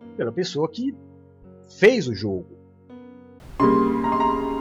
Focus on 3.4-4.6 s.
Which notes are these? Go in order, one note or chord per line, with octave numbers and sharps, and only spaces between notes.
C#3 G3 A#3 C6
A#5
C6
A#5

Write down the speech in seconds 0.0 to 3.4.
pela pessoa que fez o jogo.